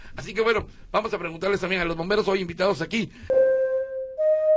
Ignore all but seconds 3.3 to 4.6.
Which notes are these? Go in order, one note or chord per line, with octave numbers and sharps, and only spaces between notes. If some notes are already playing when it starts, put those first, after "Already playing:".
Already playing: C5
D#5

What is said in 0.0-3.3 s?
Así que bueno, vamos a preguntarles también a los bomberos hoy invitados aquí